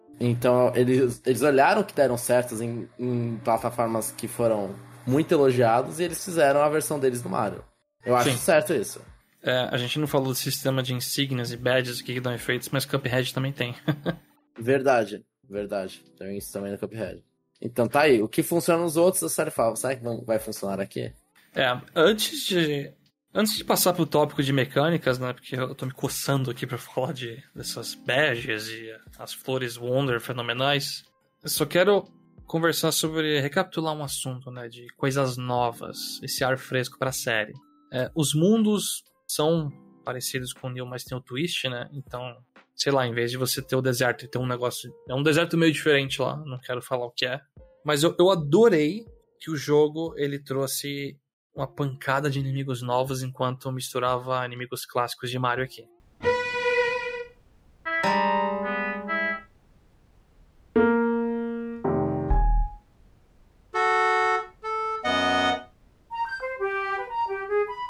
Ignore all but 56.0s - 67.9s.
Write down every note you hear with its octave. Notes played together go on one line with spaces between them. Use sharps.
B4
E4
G3 G#3 A#5
B3
E4
A#3
F1 C3 D#3
D#1 G#5
F#4 A4
A4
F#2 B3 D#5 F#5
A#5
G6
C5
G4
B4
A#5
G4
G#4
B5